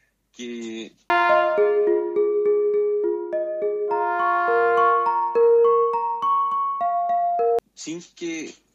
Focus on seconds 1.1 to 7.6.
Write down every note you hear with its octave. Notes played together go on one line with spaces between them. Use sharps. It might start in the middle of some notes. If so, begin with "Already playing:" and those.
Already playing: F4 A#5
D#5
G#4
F4
G#4
G#4
G#4
F4
D#5
G#4
F4 A#5
C#6
A#4
C#6
A#5
A#4
C#6
A#5
C#6
C#6
F5
F5
A#4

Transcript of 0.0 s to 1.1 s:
que